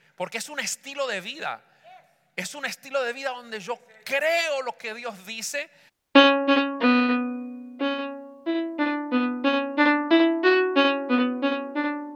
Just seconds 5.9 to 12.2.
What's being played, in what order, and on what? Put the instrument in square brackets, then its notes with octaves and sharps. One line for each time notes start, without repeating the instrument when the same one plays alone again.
[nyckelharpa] C#4
C#4
B3
C#4
E4
D4
B3
C#4
D4
E4
F#4
C#4
B3
C#4
D4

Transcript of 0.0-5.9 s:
Porque es un estilo de vida. Es un estilo de vida donde yo creo lo que Dios dice